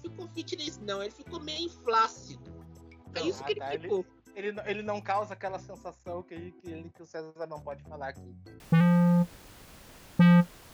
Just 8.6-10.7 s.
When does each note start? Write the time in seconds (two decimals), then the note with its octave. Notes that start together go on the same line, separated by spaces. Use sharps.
8.72 E3
8.80 F3
10.19 F3